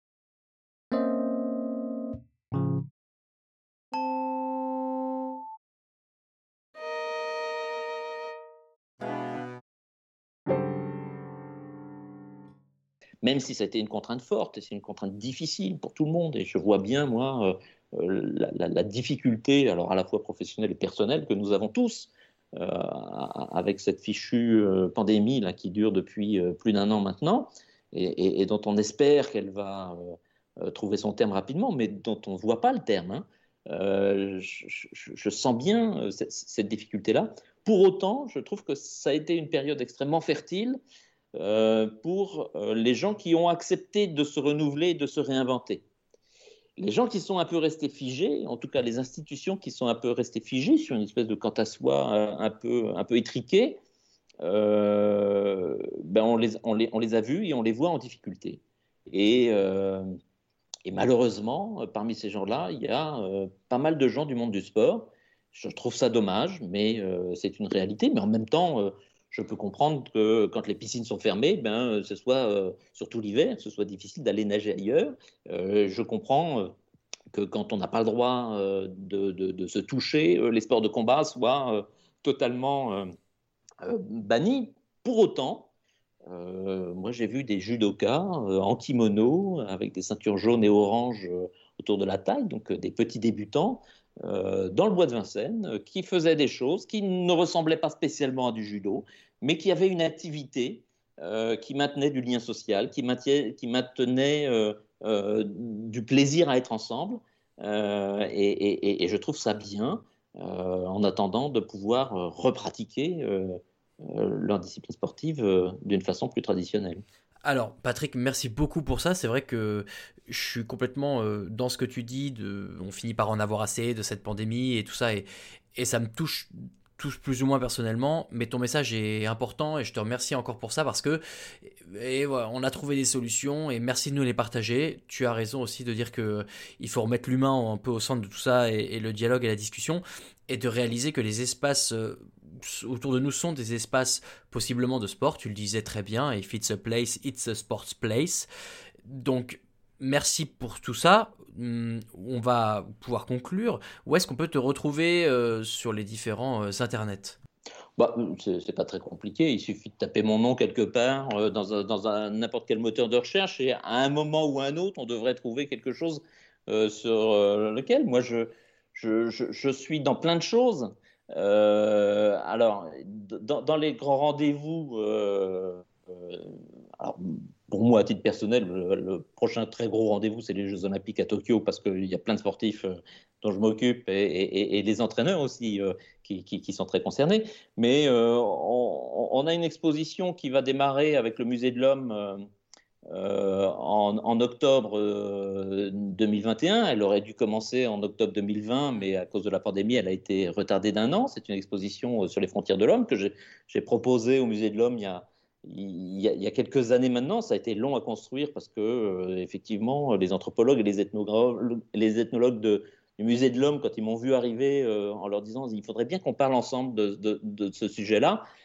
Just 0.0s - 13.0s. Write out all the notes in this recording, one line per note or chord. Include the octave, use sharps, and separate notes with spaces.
A#3 C4 C#4 C5 D#5 E5
A2 C#3 F3
C4 A5
A#4 D#5
B2 G#3 B3 D4 E4 G#4 F5
G2 C#3 F#3 G4 A4 C5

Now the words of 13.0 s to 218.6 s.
même si ça a été une contrainte forte, et c'est une contrainte difficile pour tout le monde, et je vois bien, moi, euh, euh, la, difficulté, alors à la fois professionnelle et personnelle, que nous avons tous euh, avec cette fichue euh, pandémie là, qui dure depuis plus d'un an maintenant, et, dont on espère qu'elle va trouver son terme rapidement, mais dont on ne voit pas le terme. Hein. je, sens bien cette, difficulté-là. Pour autant, je trouve que ça a été une période extrêmement fertile pour les gens qui ont accepté de se renouveler de se réinventer les gens qui sont un peu restés figés, en tout cas les institutions qui sont un peu restées figées sur une espèce de quant à soi euh, un peu, un peu étriqué, euh, ben on, les, a vus et on les voit en difficulté. Et, euh, malheureusement, parmi ces gens-là, il y a pas mal de gens du monde du sport. Je trouve ça dommage, mais c'est une réalité. Mais en même temps, je peux comprendre que quand les piscines sont fermées, ben, ce soit, euh, surtout l'hiver, ce soit difficile d'aller nager ailleurs. Euh, je comprends euh, que quand on n'a pas le droit de, se toucher, les sports de combat soient totalement bannis. Pour autant, moi j'ai vu des judokas en kimono avec des ceintures jaunes et oranges autour de la taille, donc des petits débutants, euh, dans le bois de Vincennes, euh, qui faisait des choses qui ne ressemblaient pas spécialement à du judo, mais qui avait une activité euh, qui maintenait du lien social, qui maintenait, qui maintenait du plaisir à être ensemble. Et, et, je trouve ça bien, en attendant de pouvoir repratiquer leur discipline sportive d'une façon plus traditionnelle. Alors, Patrick, merci beaucoup pour ça. C'est vrai que je suis complètement euh, dans ce que tu dis. On finit par en avoir assez de cette pandémie et tout ça. Et, ça me touche touche plus ou moins personnellement, mais ton message est important et je te remercie encore pour ça parce que on a trouvé des solutions et merci de nous les partager. Tu as raison aussi de dire que il faut remettre l'humain un peu au centre de tout ça et, le dialogue et la discussion et de réaliser que les espaces euh, autour de nous sont des espaces possiblement de sport. Tu le disais très bien, if it's a place, it's a sports place. Donc merci pour tout ça. Hmm, on va pouvoir conclure. Où est-ce qu'on peut te retrouver euh, sur les différents euh, internets? Bah, c'est pas très compliqué, il suffit de taper mon nom quelque part euh, dans, dans n'importe quel moteur de recherche et à un moment ou à un autre, on devrait trouver quelque chose sur lequel. Moi, je, suis dans plein de choses. Alors, dans, les grands rendez-vous, alors, pour moi, à titre personnel, le, prochain très gros rendez-vous, c'est les Jeux Olympiques à Tokyo, parce qu'il y a plein de sportifs euh, dont je m'occupe et, les entraîneurs aussi euh, qui, sont très concernés. Mais euh, on, a une exposition qui va démarrer avec le Musée de l'Homme en, en, octobre 2021. Elle aurait dû commencer en octobre 2020, mais à cause de la pandémie, elle a été retardée d'un an. C'est une exposition sur les frontières de l'homme que j'ai proposée au Musée de l'Homme il y a quelques années maintenant, ça a été long à construire parce que, euh, effectivement, les anthropologues et les ethnologues, du musée de l'homme, quand ils m'ont vu arriver euh, en leur disant il faudrait bien qu'on parle ensemble de, ce sujet-là,